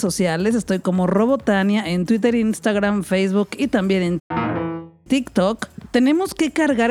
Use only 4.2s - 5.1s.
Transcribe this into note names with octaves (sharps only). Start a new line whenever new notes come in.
E2
A#2
G#2
F2
E3